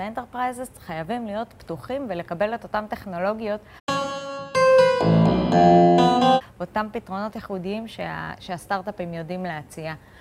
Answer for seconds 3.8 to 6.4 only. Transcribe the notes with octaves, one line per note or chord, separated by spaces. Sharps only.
C#4
C5
B4
A1
B1
F2
B3
C4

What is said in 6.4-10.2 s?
אותם פתרונות ייחודיים שה, שהסטארט-אפים יודעים להציע.